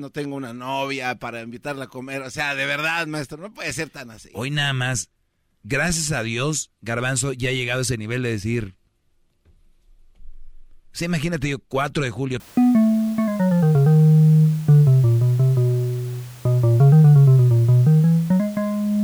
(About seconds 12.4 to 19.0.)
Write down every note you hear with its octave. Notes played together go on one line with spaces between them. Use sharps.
B3
A3
A3
G#3
F#3
F3
D#3
C#3
D#3
D3
C3
A#2
B2
C3
B2
B2
A#2
C#3
D#3
D3
C#3
C3
B2
A#2
B2
D#3
E3
F#3
G#3
G#3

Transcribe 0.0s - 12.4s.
no tengo una novia para invitarla a comer. O sea, de verdad, maestro, no puede ser tan así. Hoy nada más, gracias a Dios, Garbanzo ya ha llegado a ese nivel de decir, Sí, imagínate yo, 4 de julio,